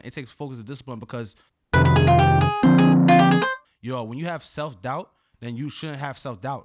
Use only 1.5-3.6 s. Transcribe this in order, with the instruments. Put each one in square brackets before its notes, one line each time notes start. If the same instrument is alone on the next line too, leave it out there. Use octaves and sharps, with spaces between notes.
[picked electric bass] F2 C3 D#3 [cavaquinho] B4
[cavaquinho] B4
G#4
F4
G4
G#4
[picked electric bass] D3 F3 C4 [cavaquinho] C5
[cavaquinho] G#4
F4
G4
G#4
C5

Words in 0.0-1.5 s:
It takes focus and discipline because